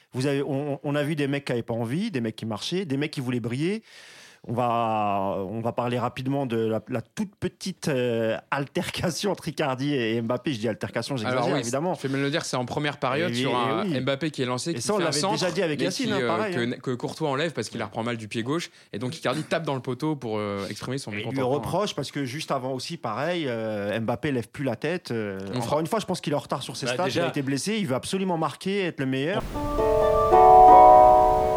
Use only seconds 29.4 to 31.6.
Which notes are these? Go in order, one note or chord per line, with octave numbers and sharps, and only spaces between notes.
D4
A3 D#5
D5 D6
A3 B3 F#4 D#5
D#4 B4 C#5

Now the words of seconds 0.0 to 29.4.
vous avez, on, on a vu des mecs qui avaient pas envie, des mecs qui marchaient, des mecs qui voulaient briller. On va, on va parler rapidement de la, la toute petite euh, altercation entre Icardi et Mbappé. Je dis altercation, Alors j'exagère oui, évidemment. je fais bien le dire, c'est en première période Et- sur et un oui. Mbappé qui est lancé, Et qui ça, on l'avait déjà dit avec Yacine, qui, hein, euh, pareil, que, hein. que Courtois enlève parce qu'il la reprend mal du pied gauche et donc Icardi tape dans le poteau pour euh, exprimer son Et il mécontentement. reproche parce que juste avant aussi, pareil, euh, Mbappé lève plus la tête. euh, On encore fera- une fois, je pense qu'il est en retard sur ses Bah, stats. déjà- il a été blessé. Il veut absolument marquer, être le meilleur.